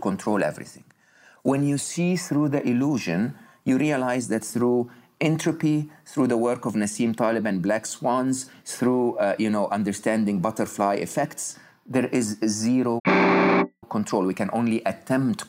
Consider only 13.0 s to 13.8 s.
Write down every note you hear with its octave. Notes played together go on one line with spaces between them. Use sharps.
F#3 B3 C#4 D4 E4 G4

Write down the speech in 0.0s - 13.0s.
control everything. When you see through the illusion, you realize that through entropy, through the work of Nassim Taleb and Black Swans, through uh, you know understanding butterfly effects, there is zero